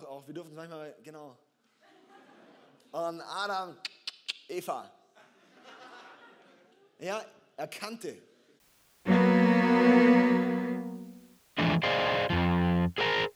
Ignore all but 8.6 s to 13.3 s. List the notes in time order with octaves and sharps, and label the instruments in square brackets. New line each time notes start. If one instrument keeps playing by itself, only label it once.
[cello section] F#3 A#3 B3
[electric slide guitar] D3 E3 F3 G#3 A3 D4
G#4 C5 D5 D#5 F5
F2 F3
G#4 A#4 C5 F5 A#5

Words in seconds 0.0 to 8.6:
auch wir dürfen es manchmal, genau. Und Adam, Eva. Ja, erkannte.